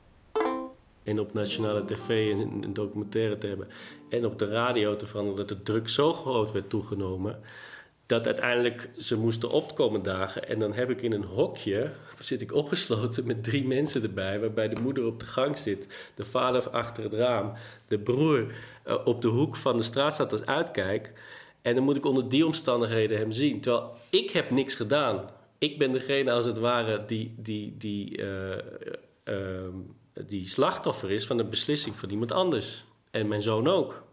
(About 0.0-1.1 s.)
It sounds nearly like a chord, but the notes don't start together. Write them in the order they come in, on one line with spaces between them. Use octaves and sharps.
A4 E4 C4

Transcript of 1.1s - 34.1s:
en op nationale tv een, documentaire te hebben en op de radio te veranderen dat de druk zo groot werd toegenomen dat uiteindelijk ze moesten opkomen dagen en dan heb ik in een hokje zit ik opgesloten met drie mensen erbij waarbij de moeder op de gang zit, de vader achter het raam, de broer eh, op de hoek van de straat staat als uitkijk en dan moet ik onder die omstandigheden hem zien terwijl ik heb niks gedaan ik ben degene als het ware die, die, die, eh, ehm, die slachtoffer is van een beslissing van iemand anders. En mijn zoon ook.